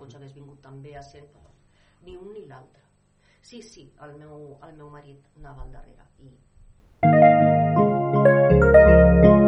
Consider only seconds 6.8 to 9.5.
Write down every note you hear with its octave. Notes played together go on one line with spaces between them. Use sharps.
G#2 D#3 A#3 F5
D#5
F5
G#2 D#3 A#3
C#3 G#3 F4
C#3 G#3 F4
C#5
C#2 C#3 F3
A#4
D#5
C#2 C#3 F3
C#3 G#3 F4